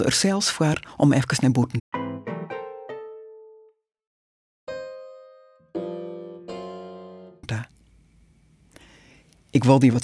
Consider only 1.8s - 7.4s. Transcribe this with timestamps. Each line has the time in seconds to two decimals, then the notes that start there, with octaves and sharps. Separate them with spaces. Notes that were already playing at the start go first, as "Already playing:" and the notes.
1.94 G#2 E3 C4 B4 B5
2.27 E3 F#3 G3 A3 A#4
2.50 A4 A#4 C5 G5
2.89 A4 D#5
4.68 C5 D#5
5.75 G2 F3
6.48 F#2 F4 C5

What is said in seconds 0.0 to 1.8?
er zelfs voor om even naar boeten